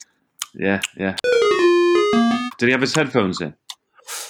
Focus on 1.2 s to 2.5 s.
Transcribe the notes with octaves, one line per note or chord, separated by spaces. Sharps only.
B4
A#4
G#4
F#4
F4
G#4
A#3
B3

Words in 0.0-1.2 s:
yeah, yeah.